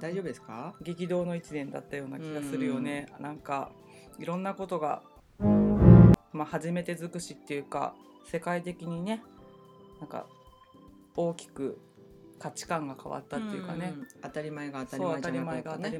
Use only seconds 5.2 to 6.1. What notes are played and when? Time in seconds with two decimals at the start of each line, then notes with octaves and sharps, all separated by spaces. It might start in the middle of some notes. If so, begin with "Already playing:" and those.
5.40 G#1 G#2 G#3
5.76 A1 D2 A#2 E3 F3 G3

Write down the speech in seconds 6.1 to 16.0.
まあ、初めて尽くしっていうか世界的にねなんか大きく価値観が変わったっていうかね、ん当たり前が当たり前じゃなくな前が当たりったね。